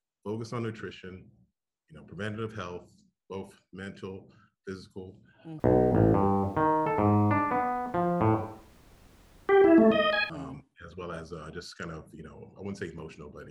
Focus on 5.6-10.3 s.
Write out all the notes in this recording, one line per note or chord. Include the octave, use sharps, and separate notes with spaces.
B1
A1
G2
D#3
A4
G#2
D4
B3
F3
A2
G4
E4
A3
D#5
G#5